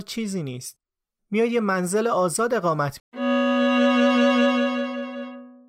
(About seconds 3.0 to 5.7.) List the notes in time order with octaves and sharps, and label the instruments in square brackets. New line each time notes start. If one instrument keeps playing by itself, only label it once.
[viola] B3 C#5